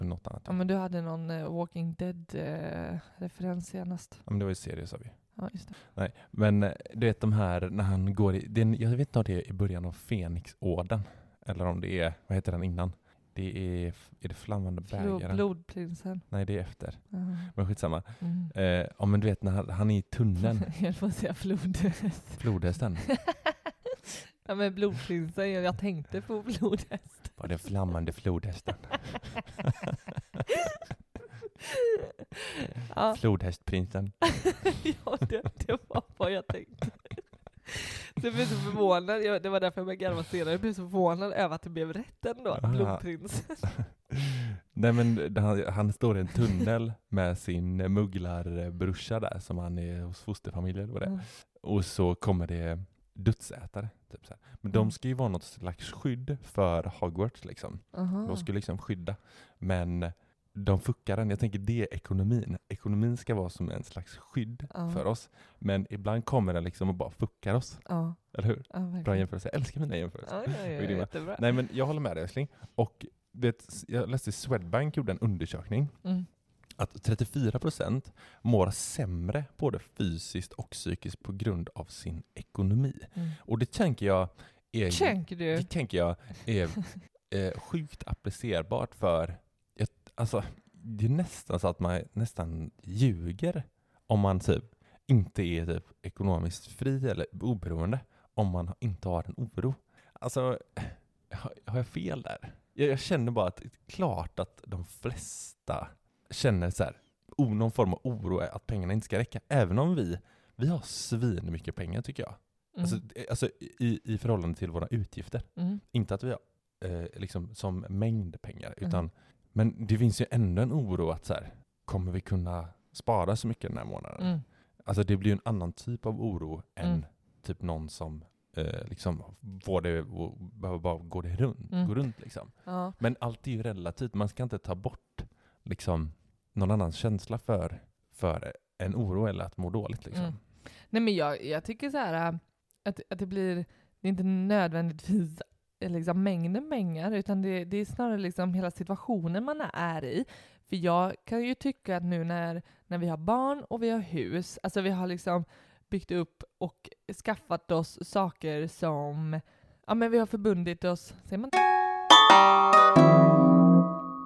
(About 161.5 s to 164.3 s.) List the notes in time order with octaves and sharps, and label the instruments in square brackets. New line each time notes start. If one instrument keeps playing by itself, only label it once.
[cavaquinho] F#4 G#5
[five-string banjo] A4 B5 [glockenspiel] C#6 D#6
[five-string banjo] G3 [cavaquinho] A#5
[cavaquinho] B4 D#5
[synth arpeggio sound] D#3 F3 C4 [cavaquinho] E4 E5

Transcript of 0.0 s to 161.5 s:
på något annat. Ja men du hade någon eh, Walking Dead-referens senast. Ja, men det var ju serie sa vi. Ja, just det. Nej, men du vet de här när han går i, det jag vet inte om det är i början av Fenixorden eller om det är, vad heter den innan? Det är, är det Flammande bägaren? blodprinsen. Nej, det är efter. Ja. Men skitsamma. Mm. Eh, ja, men du vet när han, han är i tunneln, Jag att säga flodhäst. flodhästen. ja men blodprinsen, jag tänkte på flodhäst. Var det flammande flodhästen? Ja, Flodhästprinsen. ja det, det var vad jag tänkte. Jag blev så förvånad, jag, det var därför jag började garva senare, jag blev så förvånad över att det blev rätt ändå, blodprinsen. Nej men han, han står i en tunnel med sin mugglarbrorsa där som han är hos fosterfamiljer eller vad det. Mm. Och så kommer det dödsätare. Typ så här. Men de Mm. ska ju vara något slags skydd för Hogwarts liksom. Aha. De ska liksom skydda. Men de fuckar den. Jag tänker det är ekonomin. Ekonomin ska vara som en slags skydd Ja. för oss. Men ibland kommer den liksom och bara fuckar oss. Ja, Eller hur? ja. Bra jämförelse. Jag älskar mina jämförelser. Ja, ja. Nej men jag håller med dig älskling. Och vet, jag läste Swedbank gjorde en undersökning Mm. att 34% mår sämre både fysiskt och psykiskt på grund av sin ekonomi. Mm. Och det tänker jag är, Tänker du? det tänker jag är eh, sjukt applicerbart för alltså, det är nästan så att man nästan ljuger om man typ inte är typ ekonomiskt fri eller oberoende om man inte har en oro. Alltså, har, har jag fel där? Jag, jag känner bara att det är klart att de flesta känner så här, någon form av oro att pengarna inte ska räcka. Även om vi, vi har svin mycket pengar tycker jag. Mm. Alltså, alltså i, i förhållande till våra utgifter. Mm. Inte att vi har eh, liksom som mängd pengar, Mm. Men det finns ju ändå en oro att så här, kommer vi kunna spara så mycket den här månaden? Mm. Alltså det blir ju en annan typ av oro än Mm. typ någon som eh, liksom får det behöver bara gå det runt, Mm. gå runt liksom. Ja. Men allt är ju relativt, man ska inte ta bort liksom någon annans känsla för, för en oro eller att må dåligt liksom. Mm. Nej men jag, jag tycker så här äh, att, att det blir, det är inte nödvändigtvis liksom mängden pengar utan det, det är snarare liksom hela situationen man är i. För jag kan ju tycka att nu när, när vi har barn och vi har hus, alltså vi har liksom byggt upp och skaffat oss saker som, ja men vi har förbundit oss, säger man